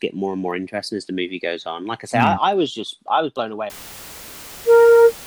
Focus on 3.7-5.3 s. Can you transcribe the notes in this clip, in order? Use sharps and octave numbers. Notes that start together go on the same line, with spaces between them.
A#4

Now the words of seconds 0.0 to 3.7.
get more and more interesting as the movie goes on. Like I say, Mm. I, I was just I was blown away